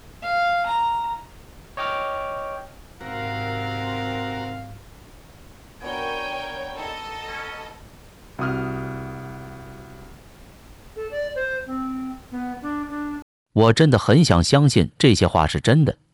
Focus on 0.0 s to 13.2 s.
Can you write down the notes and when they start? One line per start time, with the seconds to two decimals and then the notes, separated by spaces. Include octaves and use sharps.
0.22 F5
0.66 A#5
1.77 C#5 D#5 G5 D6 F6
3.00 G#2 C3 D#3 C4 F#4 A#4 F5
5.82 B3 D4 F#4 A#4 C#5 G5 G#5
6.79 D#4 A4 D#5 D#6
7.28 C#4
8.39 C2 F#4 D#6 F6
10.96 A4
11.11 D5
11.35 C5
11.66 C4
12.32 B3
12.62 D4
12.89 D4